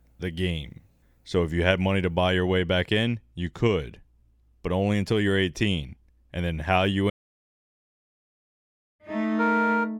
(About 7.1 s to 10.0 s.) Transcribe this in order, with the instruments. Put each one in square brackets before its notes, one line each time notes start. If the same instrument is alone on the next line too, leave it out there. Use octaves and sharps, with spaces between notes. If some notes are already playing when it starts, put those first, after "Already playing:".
[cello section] A3 D#4
[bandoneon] A#4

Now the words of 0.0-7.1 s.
the game. So if you had money to buy your way back in, you could, but only until you're 18 and then how you